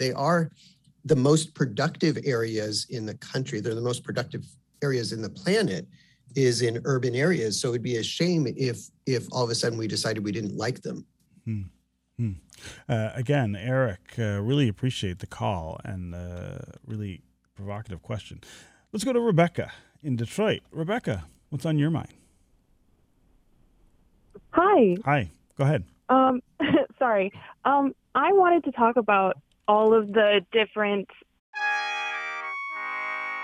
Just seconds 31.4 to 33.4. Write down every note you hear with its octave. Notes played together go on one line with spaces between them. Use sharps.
A#3 D#4 G4 G#5
D6
C#6
G#3 C4 D#4